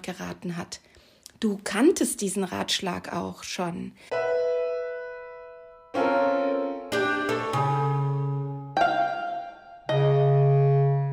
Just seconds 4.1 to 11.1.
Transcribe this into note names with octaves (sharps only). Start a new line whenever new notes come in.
B4 E5
C4 C#4 F4 A4 A#4
D4 G4
A4 C#5
C#3
F5 G5
C#3 D#5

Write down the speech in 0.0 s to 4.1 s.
geraten hat. Du kanntest diesen Ratschlag auch schon.